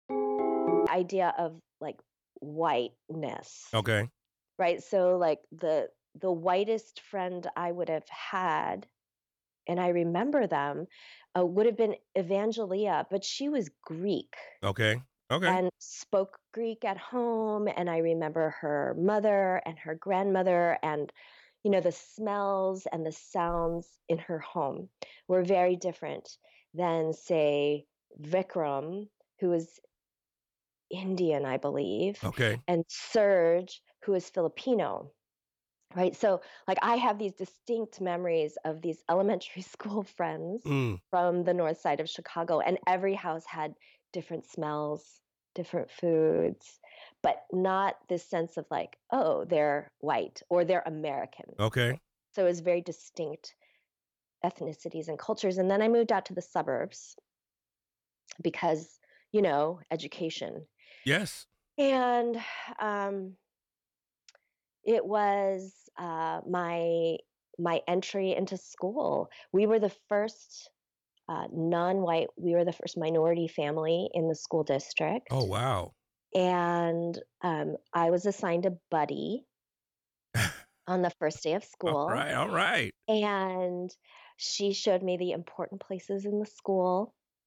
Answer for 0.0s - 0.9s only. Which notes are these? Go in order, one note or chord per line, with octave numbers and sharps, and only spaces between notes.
C4 G#4 G#5
E4 G4 G5
F3 G#4 G#5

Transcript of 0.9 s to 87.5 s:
idea of like whiteness Okay. right so like the the whitest friend i would have had and i remember them uh, would have been evangelia but she was greek Okay. Okay. and spoke greek at home and i remember her mother and her grandmother and you know the smells and the sounds in her home were very different than say vikram who is indian i believe okay. and Serge, who is Filipino. Right. So, like, I have these distinct memories of these elementary school friends Mm. from the north side of Chicago, and every house had different smells, different foods, but not this sense of like, oh, they're white or they're American. Okay. So, it was very distinct ethnicities and cultures. And then I moved out to the suburbs because, you know, education. Yes. and um, it was uh, my my entry into school. We were the first uh, non-white. We were the first minority family in the school district, Oh wow. and um, I was assigned a buddy on the first day of school. All right. All right. And she showed me the important places in the school.